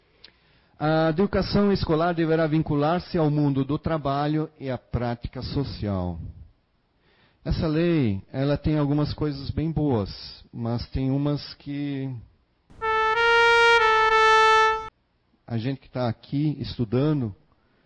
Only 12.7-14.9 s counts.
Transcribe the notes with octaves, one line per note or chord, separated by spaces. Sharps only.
A4
A#4
A4
A4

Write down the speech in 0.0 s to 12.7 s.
A educação escolar deverá vincular-se ao mundo do trabalho e à prática social. Essa lei, ela tem algumas coisas bem boas, mas tem umas que